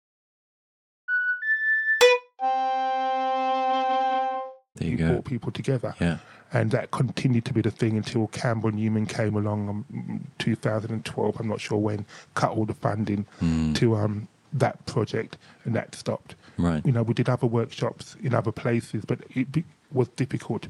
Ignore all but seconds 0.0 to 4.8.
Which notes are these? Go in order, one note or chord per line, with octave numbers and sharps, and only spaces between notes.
F#6
A6
B4
C5 G5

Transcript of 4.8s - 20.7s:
There you brought people together. Yeah. And that continued to be the thing until Campbell Newman came along um, 2012, I'm not sure when, cut all the funding to um, that project, and that stopped. Right. You know, we did other workshops in other places, but it be, was difficult to